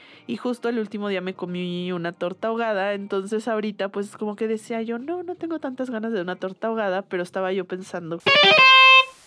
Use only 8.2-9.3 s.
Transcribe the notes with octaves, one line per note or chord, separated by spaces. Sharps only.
C#5
D5
G4
D#5
C5